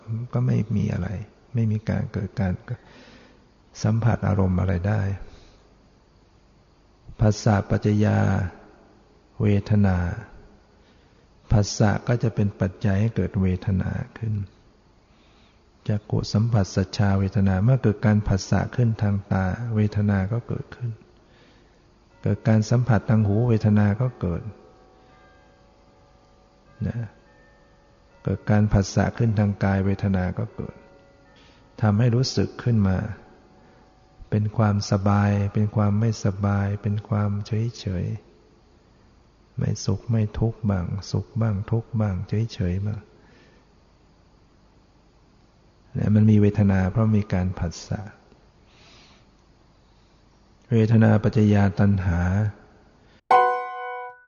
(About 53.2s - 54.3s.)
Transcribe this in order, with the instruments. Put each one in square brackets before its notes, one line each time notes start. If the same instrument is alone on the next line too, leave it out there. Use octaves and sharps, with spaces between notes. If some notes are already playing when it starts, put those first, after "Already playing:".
[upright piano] B4 F#5 B5 C6